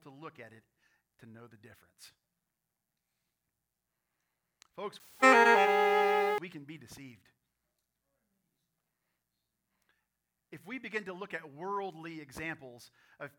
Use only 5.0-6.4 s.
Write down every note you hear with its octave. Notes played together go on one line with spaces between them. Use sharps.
C4 G#4
A#3
A#3
G3
G3